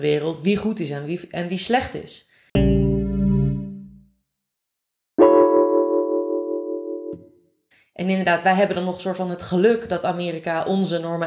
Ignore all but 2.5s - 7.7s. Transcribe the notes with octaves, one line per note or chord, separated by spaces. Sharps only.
A#1 C#3 G3
D#4 F4 G4 A4 C#5 B5